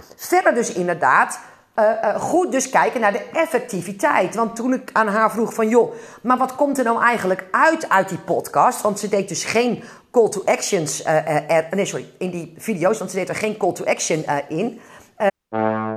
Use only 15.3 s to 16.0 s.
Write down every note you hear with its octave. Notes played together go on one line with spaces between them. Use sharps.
A2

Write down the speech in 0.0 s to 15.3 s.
verder dus inderdaad uh, goed dus kijken naar de effectiviteit. Want toen ik aan haar vroeg van... joh, maar wat komt er nou eigenlijk uit uit die podcast? Want ze deed dus geen call to actions... Uh, nee, sorry, in die video's, want ze deed er geen call to action in.